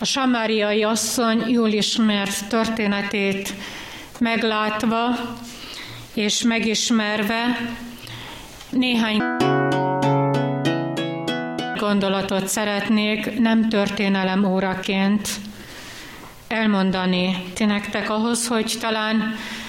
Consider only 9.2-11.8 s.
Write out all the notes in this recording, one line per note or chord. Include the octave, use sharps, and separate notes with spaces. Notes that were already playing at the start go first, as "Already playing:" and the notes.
Already playing: B3 E4
C#3 F#4
F#3
C#3 A4
B3 E5
E3 D#5
E3 C#5
B3 E5
B3 F#5